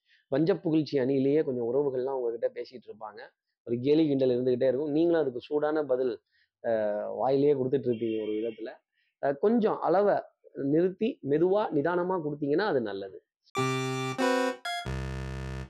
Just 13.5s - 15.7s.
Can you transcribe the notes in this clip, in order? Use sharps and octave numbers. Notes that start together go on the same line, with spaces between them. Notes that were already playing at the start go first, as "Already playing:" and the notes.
C3 G4 D6
C4 F#4 B4
F5 G#6
C2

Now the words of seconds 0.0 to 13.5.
வஞ்ச புகழ்ச்சி அணியிலேயே கொஞ்சம் உறவுகள்லாம் உங்ககிட்ட பேசிட்டு இருப்பாங்க. ஒரு கேலி கிண்டல் இருந்துகிட்டே இருக்கும். நீங்களும் அதுக்கு சூடான பதில் வாயிலேயே கொடுத்துட்டு இருப்பீங்க ஒரு விதத்துல. கொஞ்சம் அளவை நிறுத்தி மெதுவா நிதானமா கொடுத்தீங்கன்னா அது நல்லது.